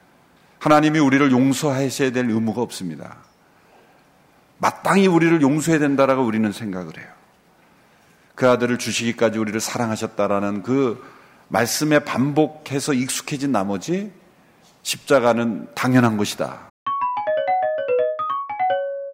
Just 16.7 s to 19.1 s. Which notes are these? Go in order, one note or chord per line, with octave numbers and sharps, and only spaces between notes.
C#6
B5
G#5
D#5
C#5
F#5
D#5
C#5
B4
D#5
D#6
C#6
G#5
F#5
C#5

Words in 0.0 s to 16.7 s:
하나님이 우리를 용서하셔야 될 의무가 없습니다. 마땅히 우리를 용서해야 된다라고 우리는 생각을 해요. 그 아들을 주시기까지 우리를 사랑하셨다라는 그 말씀에 반복해서 익숙해진 나머지 십자가는 당연한 것이다.